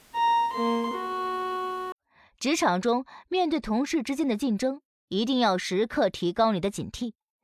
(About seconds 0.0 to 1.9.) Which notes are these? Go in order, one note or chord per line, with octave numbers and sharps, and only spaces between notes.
A#5
A#3 C6
F#4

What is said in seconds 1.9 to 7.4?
职场中面对同事之间的竞争，一定要时刻提高你的警惕，